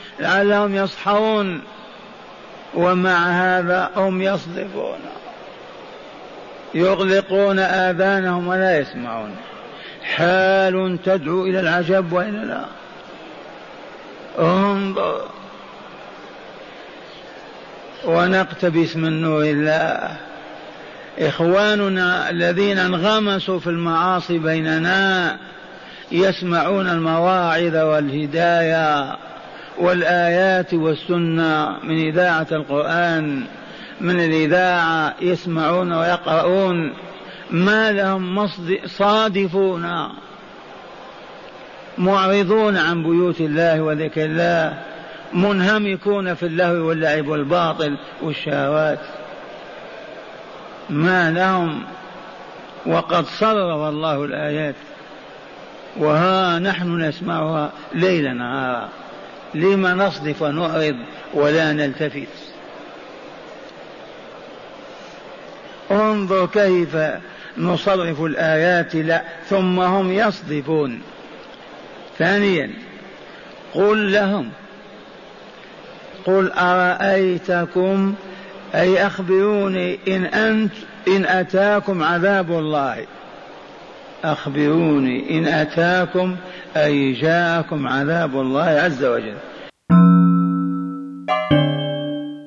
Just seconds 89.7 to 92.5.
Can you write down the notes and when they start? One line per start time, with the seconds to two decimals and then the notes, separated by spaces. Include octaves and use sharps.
89.90 F3 C#4 E6
91.28 D#5 F#5 C6 D6
91.51 D3 D4 D5 G7